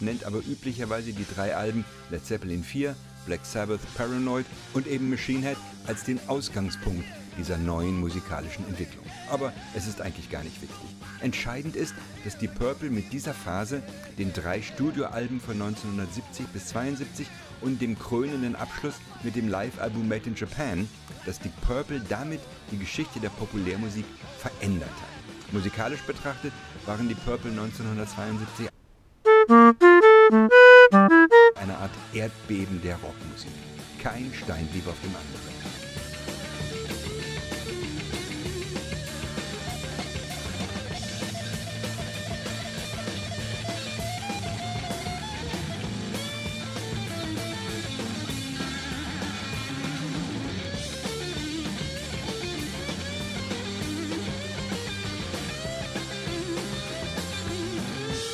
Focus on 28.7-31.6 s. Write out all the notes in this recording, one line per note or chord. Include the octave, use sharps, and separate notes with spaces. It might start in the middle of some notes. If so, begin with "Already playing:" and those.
A4
A#3
F4
A4
A3
B4
G3
E4
A#4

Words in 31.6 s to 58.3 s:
eine Art Erdbeben der Rockmusik. Kein Stein blieb auf dem anderen.